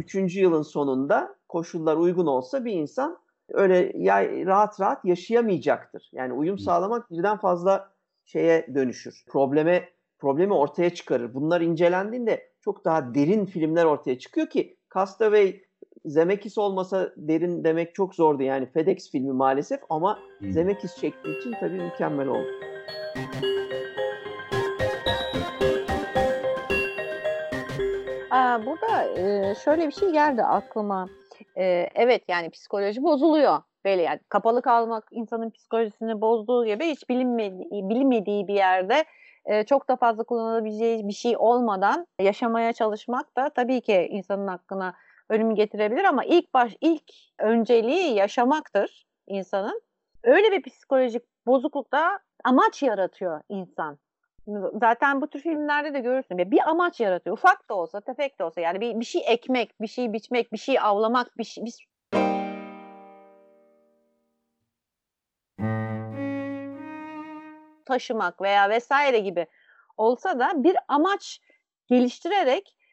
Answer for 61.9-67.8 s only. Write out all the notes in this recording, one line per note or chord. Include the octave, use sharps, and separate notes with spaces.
G3 A#3 D#4 C5 G5
A2
C#4
D#4